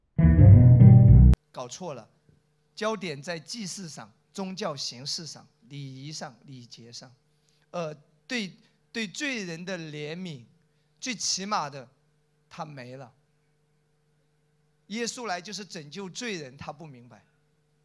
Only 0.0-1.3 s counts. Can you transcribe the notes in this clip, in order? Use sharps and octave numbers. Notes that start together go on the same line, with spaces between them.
D#2 E3
C#2 G2 C3 F3
F1 B2
G#2 B2 D#3 G3
B1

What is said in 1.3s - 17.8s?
搞错了，焦点在祭祀上、宗教形式上、礼仪上、礼节上，呃，对对罪人的怜悯，最起码的，他没了。耶稣来就是拯救罪人，他不明白。